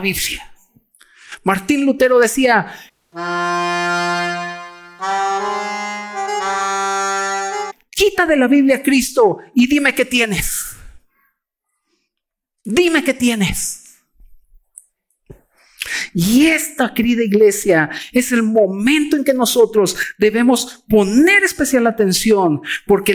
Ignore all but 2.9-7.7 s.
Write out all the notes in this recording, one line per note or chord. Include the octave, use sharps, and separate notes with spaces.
F3 F4
G3 G4
G#3 G#4
G4
G#4
G3 G4
G#4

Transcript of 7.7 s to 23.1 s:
quita de la Biblia Cristo y dime qué tienes. Dime qué tienes. Y esta querida iglesia es el momento en que nosotros debemos poner especial atención porque